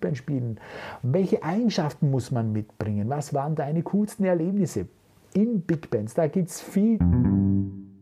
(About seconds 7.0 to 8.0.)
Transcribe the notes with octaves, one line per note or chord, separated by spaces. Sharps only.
F2
B2
G2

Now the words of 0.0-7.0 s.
Band spielen? Welche Eigenschaften muss man mitbringen? Was waren deine coolsten Erlebnisse? in Big Bands. Da gibt es viel